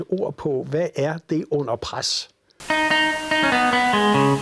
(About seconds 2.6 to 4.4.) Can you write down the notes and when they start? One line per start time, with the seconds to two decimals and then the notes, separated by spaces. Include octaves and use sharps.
2.70 D#4
2.91 D#4
3.31 D#4
3.43 C#4
3.52 B3
3.73 B3
3.93 G#3
4.14 C#3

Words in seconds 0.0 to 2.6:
ord på, hvad er det under pres,